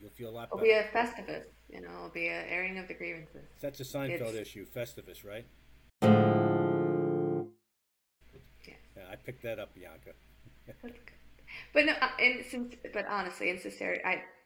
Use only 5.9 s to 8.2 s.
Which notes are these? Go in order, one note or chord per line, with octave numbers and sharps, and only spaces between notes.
A2 D3 F3 G#3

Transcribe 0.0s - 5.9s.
You'll feel a lot. better. It'll be a festivus. You know, it'll be an airing of the grievances. That's a Seinfeld it's... issue. Festivus, right?